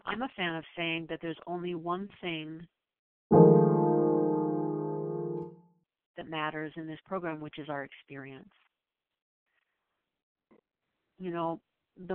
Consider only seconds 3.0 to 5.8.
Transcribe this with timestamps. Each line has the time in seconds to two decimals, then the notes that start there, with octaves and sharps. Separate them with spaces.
3.31 D#3 F3 G#3 A3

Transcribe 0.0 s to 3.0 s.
I'm a fan of saying that there's only one thing